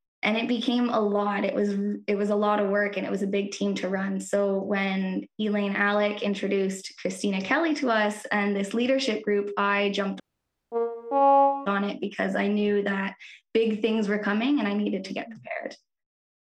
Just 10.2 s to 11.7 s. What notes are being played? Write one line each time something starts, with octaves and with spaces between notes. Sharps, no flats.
A#3
C#4